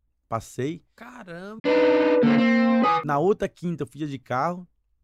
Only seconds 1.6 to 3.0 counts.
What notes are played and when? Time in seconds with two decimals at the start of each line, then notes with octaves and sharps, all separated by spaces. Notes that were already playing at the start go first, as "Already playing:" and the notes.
1.65 D4 D#4 B4
2.23 D3 A#3 C4
2.38 C4
2.83 B4 G#5 D#6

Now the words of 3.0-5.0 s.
Na outra quinta eu fui de carro.